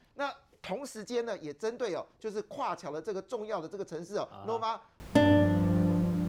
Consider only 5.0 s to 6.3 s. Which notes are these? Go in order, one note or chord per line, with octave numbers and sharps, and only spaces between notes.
G2 F3 D4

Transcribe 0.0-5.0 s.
那 同时间呢，也针对哦，就是跨桥的这个重要的这个城市哦，Nova